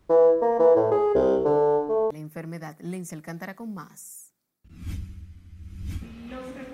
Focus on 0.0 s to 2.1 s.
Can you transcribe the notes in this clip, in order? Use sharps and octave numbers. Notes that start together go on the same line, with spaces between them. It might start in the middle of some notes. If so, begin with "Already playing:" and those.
E3
A#3
E3
A2
G#4
C2
D3
A3